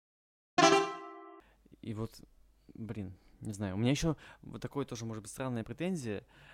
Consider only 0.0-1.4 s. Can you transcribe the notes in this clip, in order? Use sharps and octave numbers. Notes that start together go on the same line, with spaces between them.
F4
E4 G4
G4